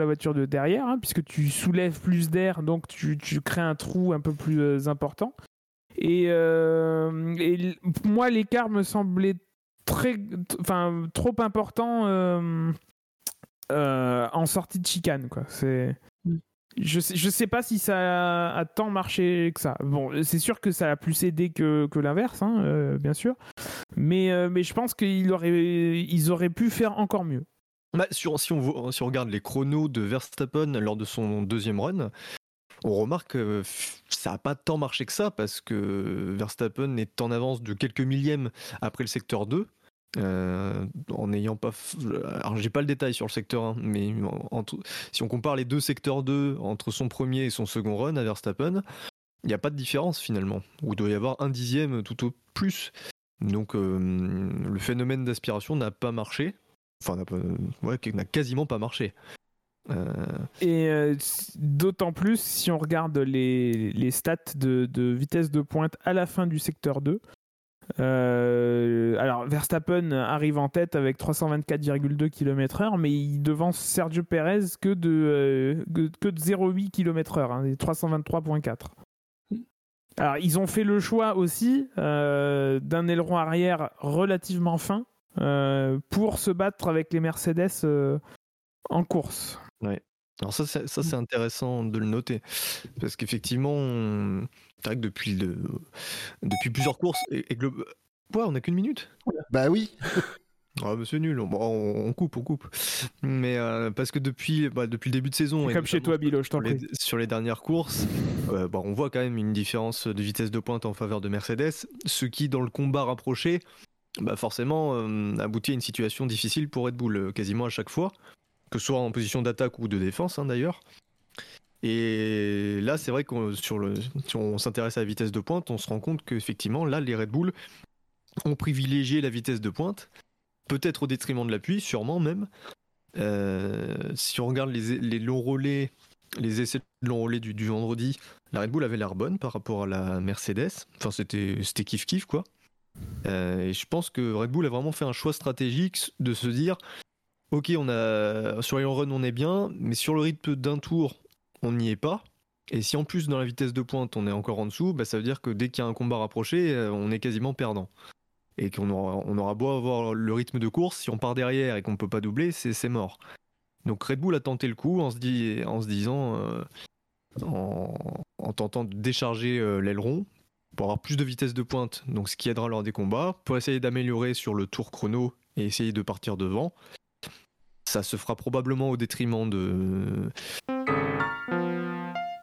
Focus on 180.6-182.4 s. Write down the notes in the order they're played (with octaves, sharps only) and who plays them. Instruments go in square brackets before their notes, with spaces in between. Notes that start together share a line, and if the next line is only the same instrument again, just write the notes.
[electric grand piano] C4
G#1 C#3 A4 D#6 B6 C#7
A#5 C#6 F6 A6
F3 B3
F5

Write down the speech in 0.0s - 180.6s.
à la voiture de derrière, hein, puisque tu soulèves plus d'air, donc tu, crées un trou un peu plus euh, important. Et, euh, moi, l'écart me semblait très, enfin, trop important euh, en sortie de chicane, quoi. Je sais, sais pas si ça a, tant marché que ça. Bon, c'est sûr que ça a plus aidé que, l'inverse, hein, euh, bien sûr. Mais, euh, je pense qu'ils auraient, pu faire encore mieux. Bah, sur, si, on, si on regarde les chronos de Verstappen lors de son deuxième run, on remarque que ça n'a pas tant marché que ça parce que Verstappen est en avance de quelques millièmes après le secteur 2. Euh, en n'ayant pas. Alors, j'ai pas le détail sur le secteur 1, mais en, en, si on compare les deux secteurs 2 entre son premier et son second run à Verstappen, il n'y a pas de différence finalement. Ou il doit y avoir un dixième tout au plus. Donc, euh, le phénomène d'aspiration n'a pas marché. Enfin, n'a quasiment pas marché. Euh... Et d'autant plus si on regarde les, les stats de, de, vitesse de pointe à la fin du secteur 2. Euh, alors Verstappen arrive en tête avec 324,2 km/h, mais il devance Sergio Perez que de, euh, que de 0,8 km/h, hein, 323,4. Alors ils ont fait le choix aussi euh, d'un aileron arrière relativement fin pour se battre avec les Mercedes en course. Alors ça, ça c'est intéressant de le noter, parce qu'effectivement, on... c'est vrai que depuis, le... depuis plusieurs courses, et, et ouais, on n'a qu'une minute. Bah oui. Ah, bah c'est nul, on, coupe, on coupe. Mais euh, parce que depuis, bah, depuis le début de saison, comme chez toi, Bilo, je t'en prie. Sur les dernières courses, euh, bah, on voit quand même une différence de vitesse de pointe en faveur de Mercedes, ce qui, dans le combat rapproché, bah, forcément, euh, aboutit à une situation difficile pour Red Bull quasiment à chaque fois que ce soit en position d'attaque ou de défense hein, d'ailleurs. Et là, c'est vrai qu'on sur le, si on s'intéresse à la vitesse de pointe, on se rend compte qu'effectivement, là, les Red Bull ont privilégié la vitesse de pointe, peut-être au détriment de l'appui, sûrement même. Euh, si on regarde les, longs relais, les essais de long relais du, vendredi, la Red Bull avait l'air bonne par rapport à la Mercedes. Enfin, c'était kiff-kiff, quoi. Euh, et je pense que Red Bull a vraiment fait un choix stratégique de se dire ok, on a sur les run on est bien, mais sur le rythme d'un tour, on n'y est pas. Et si en plus dans la vitesse de pointe on est encore en dessous, bah, ça veut dire que dès qu'il y a un combat rapproché, on est quasiment perdant. Et qu'on aura, on aura beau avoir le rythme de course, si on part derrière et qu'on peut pas doubler, c'est mort. Donc Red Bull a tenté le coup en se, disant, euh, en, en, tentant de décharger euh, l'aileron pour avoir plus de vitesse de pointe, donc ce qui aidera lors des combats, pour essayer d'améliorer sur le tour chrono et essayer de partir devant ça se fera probablement au détriment de,